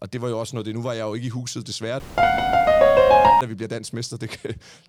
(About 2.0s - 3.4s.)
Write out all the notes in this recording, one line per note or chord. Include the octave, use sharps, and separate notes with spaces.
F5
F#5
F#5
F5
D#5
C#5
C5
G#5
A#5